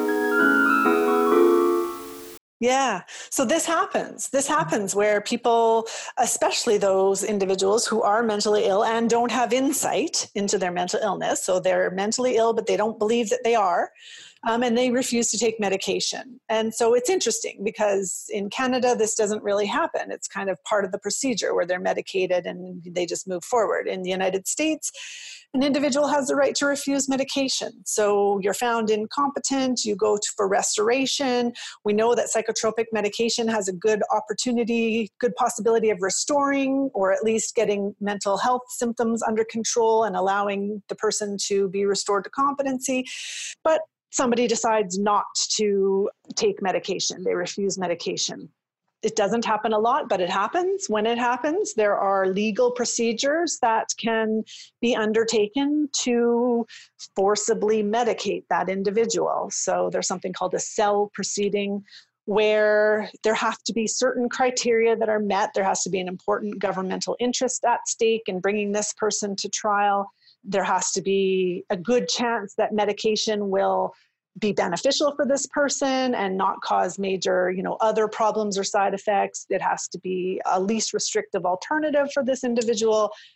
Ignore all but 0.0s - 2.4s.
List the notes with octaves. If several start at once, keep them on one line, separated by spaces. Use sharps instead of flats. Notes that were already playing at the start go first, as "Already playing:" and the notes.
Already playing: B3 D#4 G#4
G#6
G#6
F6
A3 C#4 E4 F#6
F6
D#6
E6
B3 E4 G#4 D#6
C#6
C#6
C#4 F4 A4 D6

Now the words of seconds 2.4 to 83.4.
Yeah. So this happens. This happens where people, especially those individuals who are mentally ill and don't have insight into their mental illness, so they're mentally ill, but they don't believe that they are, um, and they refuse to take medication. And so it's interesting because in Canada, this doesn't really happen. It's kind of part of the procedure where they're medicated and they just move forward. In the United States, an individual has the right to refuse medication. So you're found incompetent, you go for restoration. We know that psychotropic medication has a good opportunity, good possibility of restoring or at least getting mental health symptoms under control and allowing the person to be restored to competency. But somebody decides not to take medication, they refuse medication. It doesn't happen a lot, but it happens. When it happens, there are legal procedures that can be undertaken to forcibly medicate that individual. So there's something called a Sell proceeding where there have to be certain criteria that are met. There has to be an important governmental interest at stake in bringing this person to trial. There has to be a good chance that medication will be beneficial for this person and not cause major you know other problems or side effects. It has to be a least restrictive alternative for this individual.